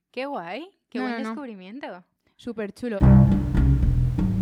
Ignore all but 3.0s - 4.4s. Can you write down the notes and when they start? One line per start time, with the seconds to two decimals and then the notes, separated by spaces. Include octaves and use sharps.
3.01 C2 G2
3.27 G#2 D3
3.55 C2 C#3
3.82 E1
4.18 G#1 F#3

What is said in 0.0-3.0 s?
¡Qué guay! ¡Qué buen descubrimiento! Súper chulo.